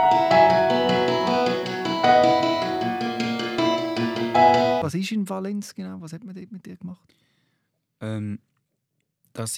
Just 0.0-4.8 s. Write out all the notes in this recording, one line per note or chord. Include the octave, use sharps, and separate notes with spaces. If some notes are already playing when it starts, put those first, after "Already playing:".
Already playing: E5 F#5 A#5
E4
F#3 E5 G#5
F#3
B3
F#3
E4
B3
F#3
F#3
E4
B3 D#5 F#5
E4
E4
F#3
A#2
A#3
A#3
A#2
E4
E4
A#2
A#2
B3 E5 G#5
B3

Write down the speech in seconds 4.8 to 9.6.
Was ist in Valenz genau? Was hat man dort mit dir gemacht? Ähm, das